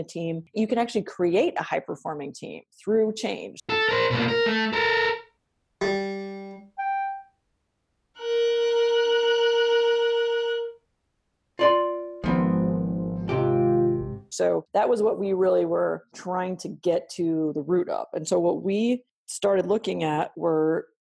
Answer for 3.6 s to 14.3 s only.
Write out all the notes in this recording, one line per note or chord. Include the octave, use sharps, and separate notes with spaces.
A4
A#4 C5
B2 A#3
A#4
A3
A4 A#4
G3
G5
A#4 F#6
F4 D5 C6
G#1 F3 B3 C4
G#2 C3 F4 G4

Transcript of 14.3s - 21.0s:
So that was what we really were trying to get to the root of. And so what we started looking at were